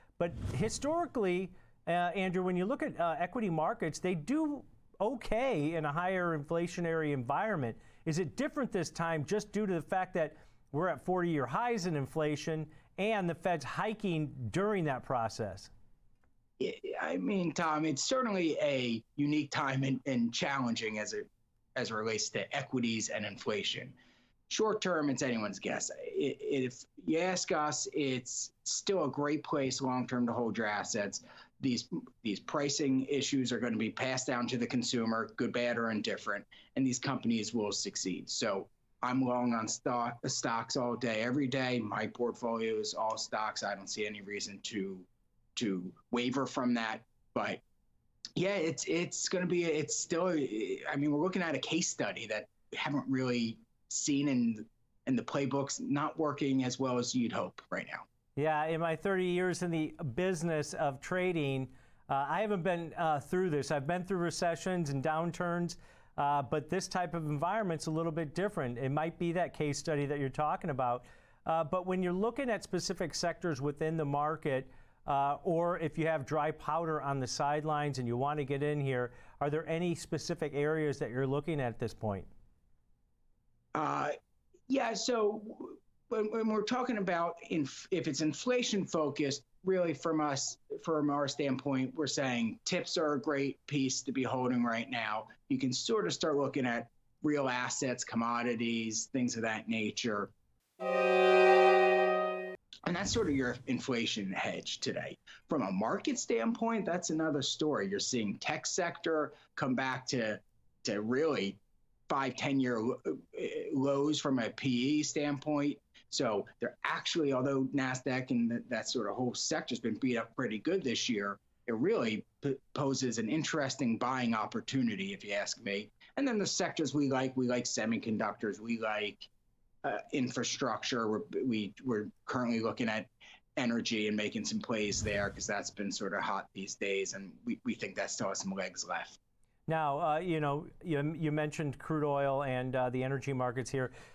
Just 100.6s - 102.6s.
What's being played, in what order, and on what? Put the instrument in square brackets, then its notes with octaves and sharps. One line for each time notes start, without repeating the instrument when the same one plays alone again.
[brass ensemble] F#3 D#5 [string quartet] G4 C5